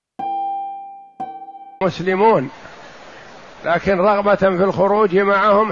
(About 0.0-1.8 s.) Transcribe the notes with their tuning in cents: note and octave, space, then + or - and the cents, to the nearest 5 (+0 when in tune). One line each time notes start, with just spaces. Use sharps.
G5 +15
G5 -20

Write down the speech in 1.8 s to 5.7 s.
مسلمون لكن رغبة في الخروج معهم